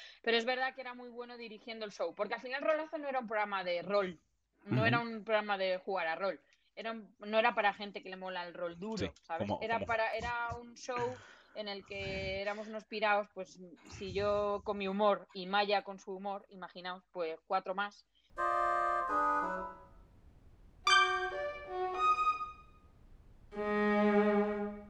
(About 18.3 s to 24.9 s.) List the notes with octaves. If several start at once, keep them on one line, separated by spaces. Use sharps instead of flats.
F4 C5 D5 D#5
D4 G#4 B4
F#3 E4
F#4 D6 G6
D5
F#4
D#6
G#3